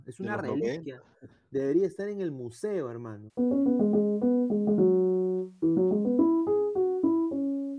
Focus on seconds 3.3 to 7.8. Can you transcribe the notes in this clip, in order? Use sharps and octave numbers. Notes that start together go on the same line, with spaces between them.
B3
C#4
B3
G#3
G#3
B3
G#3
G#3
F#3
E3
F#3
G#3
B3
E4
G#4
F#4
E4
C#4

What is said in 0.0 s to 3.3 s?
Es una reliquia. Debería estar en el museo, hermano.